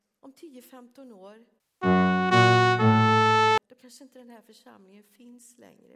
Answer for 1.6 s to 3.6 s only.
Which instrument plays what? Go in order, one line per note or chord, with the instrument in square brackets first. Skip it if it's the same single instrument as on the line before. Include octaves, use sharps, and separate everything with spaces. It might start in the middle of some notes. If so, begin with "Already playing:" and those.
[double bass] F#2 [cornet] F#4
[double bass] A#2 [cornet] F#4
[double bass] A2 [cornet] A4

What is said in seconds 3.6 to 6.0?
då kanske inte den här församlingen finns längre.